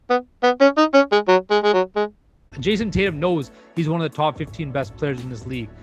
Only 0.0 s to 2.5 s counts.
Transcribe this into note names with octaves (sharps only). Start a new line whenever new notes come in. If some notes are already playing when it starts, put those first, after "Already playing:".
B3
B3
C#4
D#4
C#4
G#3
F#3
G#3
G#3
F#3
G#3